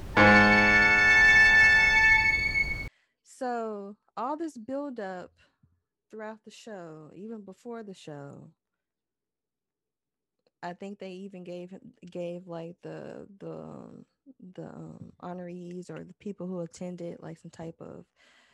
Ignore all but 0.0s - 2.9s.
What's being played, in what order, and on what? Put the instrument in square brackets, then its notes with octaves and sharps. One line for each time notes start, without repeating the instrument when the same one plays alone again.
[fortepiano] G#2 [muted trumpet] A5 [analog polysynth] C#7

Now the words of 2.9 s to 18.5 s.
So all this build up throughout the show, even before the show, I think they even gave gave like the the the um, honorees or the people who attended like some type of